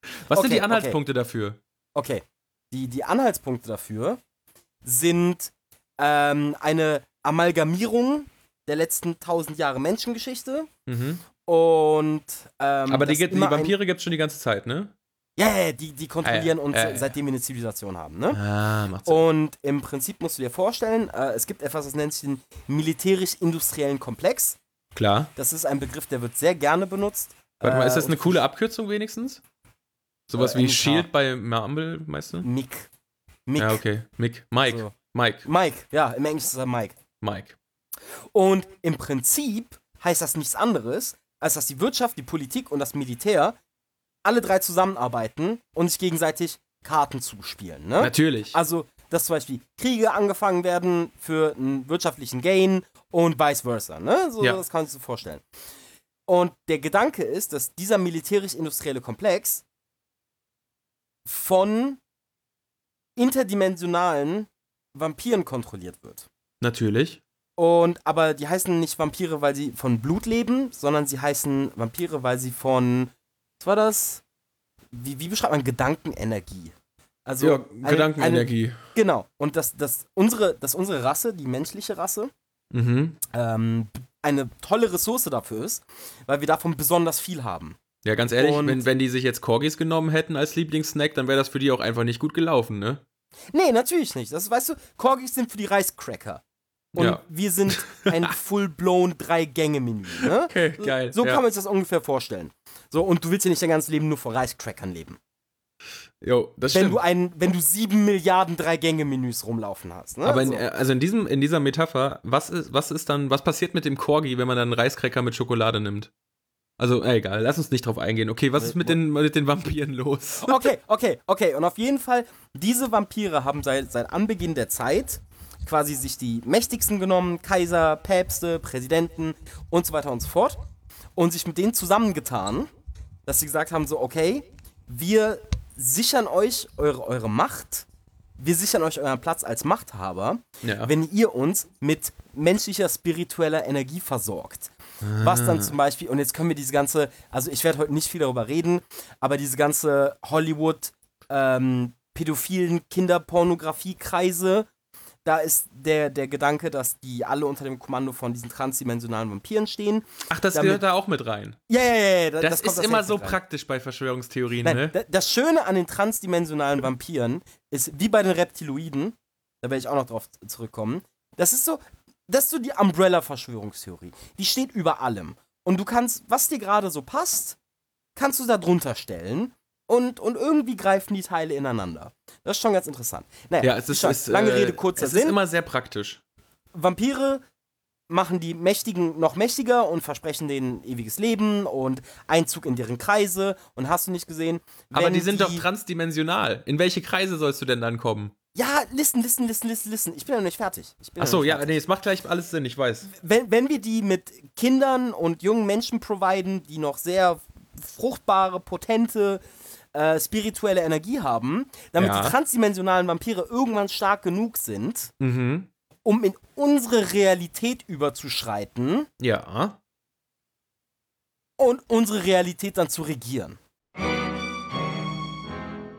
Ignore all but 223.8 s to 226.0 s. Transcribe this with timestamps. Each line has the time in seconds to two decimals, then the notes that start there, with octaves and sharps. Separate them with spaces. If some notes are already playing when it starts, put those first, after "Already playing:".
223.97 D#2 D#3 F#3 B3 D6
224.35 D6
224.70 C2 C3 D#3 F#3 C#6
225.44 E2 B2 G#3 C4